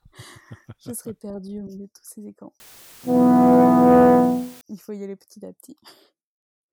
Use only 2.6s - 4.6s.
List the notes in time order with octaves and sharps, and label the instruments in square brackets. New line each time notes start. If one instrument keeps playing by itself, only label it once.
[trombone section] B1 E3 B3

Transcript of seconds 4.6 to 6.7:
Il faut y aller petit à petit.